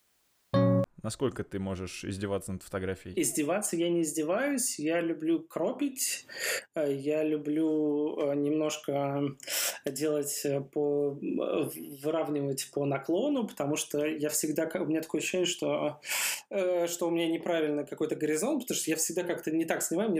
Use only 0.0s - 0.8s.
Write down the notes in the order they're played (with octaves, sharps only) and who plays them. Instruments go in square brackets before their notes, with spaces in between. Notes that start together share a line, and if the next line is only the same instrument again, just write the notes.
[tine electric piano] A#2 F#3 C#4 C#5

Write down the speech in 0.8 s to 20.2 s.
Насколько ты можешь издеваться над фотографией? Издеваться я не издеваюсь. Я люблю кропить. Э, я люблю э, немножко делать э, по... выравнивать по наклону, потому что я всегда... У меня такое ощущение, что, что у меня неправильно какой-то горизонт, потому что я всегда как-то не так снимаю, мне